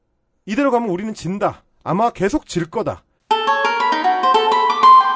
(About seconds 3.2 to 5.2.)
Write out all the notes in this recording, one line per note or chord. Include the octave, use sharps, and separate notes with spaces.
A4
C#5
A#4
B5
D#4
F#4
C5
A4
B5
D6
C6
G5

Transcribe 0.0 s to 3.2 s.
이대로 가면 우리는 진다. 아마 계속 질 거다.